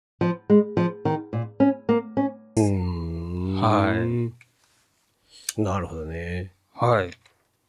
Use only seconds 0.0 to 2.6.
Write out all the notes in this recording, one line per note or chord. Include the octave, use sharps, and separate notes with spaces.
F3
G#3
F3
D#3
A#2
C#4
A#3
C#4